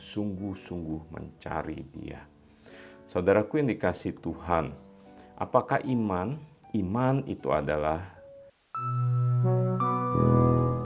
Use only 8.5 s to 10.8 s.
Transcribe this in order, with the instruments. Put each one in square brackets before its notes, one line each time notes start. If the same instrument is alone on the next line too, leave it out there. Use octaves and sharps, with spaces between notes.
[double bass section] B2 [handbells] E6
[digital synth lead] F#3
[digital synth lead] B3 [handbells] D6
[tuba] E1 [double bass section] D#2 G#3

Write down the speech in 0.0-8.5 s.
sungguh-sungguh mencari Dia. Saudaraku yang dikasih Tuhan, apakah iman? Iman itu adalah